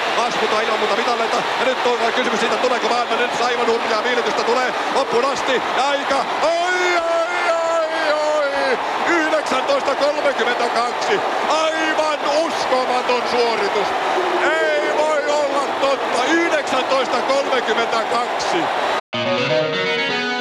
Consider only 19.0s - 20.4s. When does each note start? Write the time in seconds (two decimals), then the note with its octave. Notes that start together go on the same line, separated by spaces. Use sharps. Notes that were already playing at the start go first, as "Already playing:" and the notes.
19.14 A#2 D#5
19.26 B2 C#5
19.37 C#3 B4
19.50 D#3 D#5
19.62 A#4
19.74 F#3
19.86 B3
19.98 C#4
20.10 B3 G#4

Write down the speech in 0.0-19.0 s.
Marsh putoaa ilman muuta mitalleita. Ja nyt on kysymys siitä, tuleeko maailman nyt aivan hurjaa viilitystä tulee loppuun asti. Ja aika. Oi, oi, oi, oi. 19.32. Aivan uskomaton suoritus. Ei olla totta. 19.32.